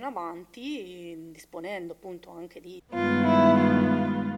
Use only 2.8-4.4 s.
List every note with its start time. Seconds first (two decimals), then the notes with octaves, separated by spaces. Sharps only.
2.93 G2 D#3 G#3 B3 F4
3.26 E4
3.58 F4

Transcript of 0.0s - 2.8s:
avanti, disponendo appunto anche di,